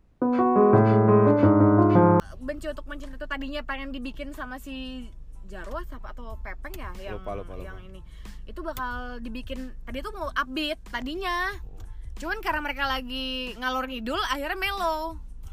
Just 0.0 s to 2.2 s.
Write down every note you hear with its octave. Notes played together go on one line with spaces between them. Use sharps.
B3
F#4
G#3
A2
G#3
G#3
D4
G#2
G#2
F4
F3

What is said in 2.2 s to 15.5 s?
benci untuk mencinta itu tadinya pengen dibikin sama si Jarwo siapa atau Pepeng ya yang Lupa, lupa, lupa. yang ini. Itu bakal dibikin tadi tuh mau upbeat tadinya cuman karena mereka lagi ngalor ngidul akhirnya mellow